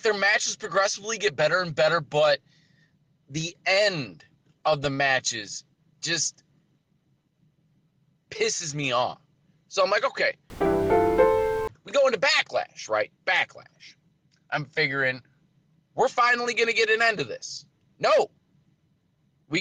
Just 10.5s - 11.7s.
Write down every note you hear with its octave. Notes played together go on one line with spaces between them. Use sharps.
G2 E3 E4 G4
F4 A4
A4 C5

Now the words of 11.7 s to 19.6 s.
we go into backlash, right? Backlash. I'm figuring we're finally going to get an end to this. No. We